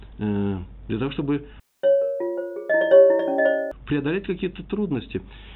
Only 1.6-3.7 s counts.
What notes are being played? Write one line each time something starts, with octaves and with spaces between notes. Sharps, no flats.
C#5
A#4
F4
C5
G#4
E4 D#5
D5
G4 C#5
E4
D5
C#4
D#5
C5 D5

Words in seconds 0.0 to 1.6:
э, для того, чтобы